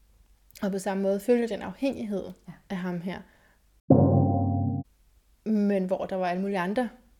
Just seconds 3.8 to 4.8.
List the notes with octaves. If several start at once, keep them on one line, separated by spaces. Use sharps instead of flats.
G2 C#3 A#3 C4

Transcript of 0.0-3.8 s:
Og på samme måde følger den afhængighed Ja. af ham her.